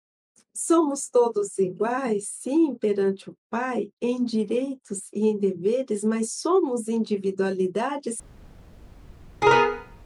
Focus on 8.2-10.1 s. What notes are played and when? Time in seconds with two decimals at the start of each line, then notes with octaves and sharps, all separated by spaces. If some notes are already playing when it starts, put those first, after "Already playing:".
9.42 G#4
9.47 A#4
9.51 B3